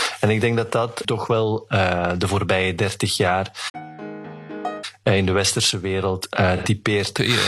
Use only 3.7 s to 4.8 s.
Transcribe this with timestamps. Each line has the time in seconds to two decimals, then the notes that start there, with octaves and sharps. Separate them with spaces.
3.74 D#2 F#5
3.99 D#3 G#3
4.24 D#2
4.49 D#3 G#3
4.65 D#5